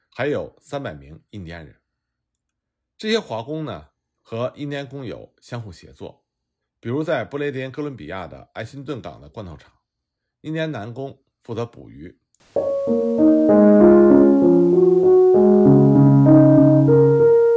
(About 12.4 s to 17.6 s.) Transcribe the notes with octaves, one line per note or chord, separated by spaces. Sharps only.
C#5
A#3
D#4
G#3
F4
C#4
F3
F#4
F#4
G#3
C#3
C#3
D#4
C#3
A#4
A#4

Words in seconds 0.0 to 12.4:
还有三百名印第安人，这些华工呢，和印第安工友相互协作，比如在不列颠哥伦比亚的埃辛顿港的罐头厂，印第安男工负责捕鱼，